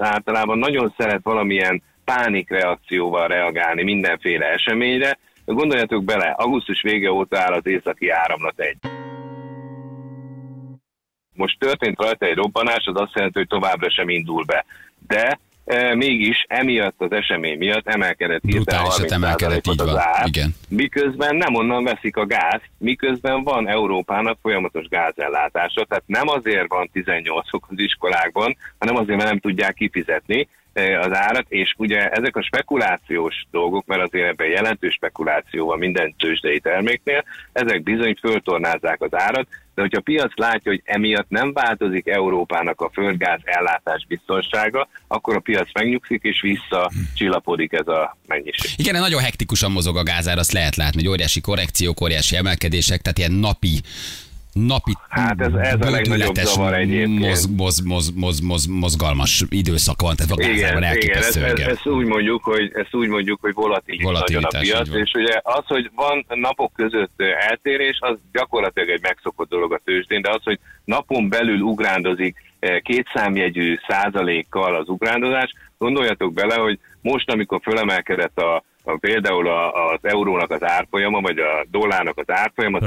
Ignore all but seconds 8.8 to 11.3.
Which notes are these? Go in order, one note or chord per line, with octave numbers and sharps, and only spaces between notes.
C3 C#4 A#4